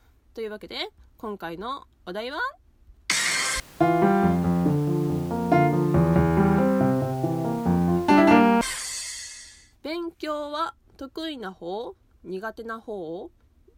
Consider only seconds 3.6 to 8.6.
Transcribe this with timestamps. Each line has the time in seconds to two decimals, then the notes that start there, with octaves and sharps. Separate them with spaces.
3.80 E3 F4
4.02 G3
4.23 F2
4.44 F2
4.66 D3
4.87 F3
5.09 F2
5.31 A#3
5.51 D3 F4
5.73 F3
5.94 E2
6.16 E2
6.37 G3
6.58 C4
6.80 C3
7.02 C3
7.23 E3
7.44 A#3
7.66 F2
7.88 F4
8.08 G3 D4
8.17 E4
8.27 D4
8.31 A#3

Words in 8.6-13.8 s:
勉強は得意な方苦手な方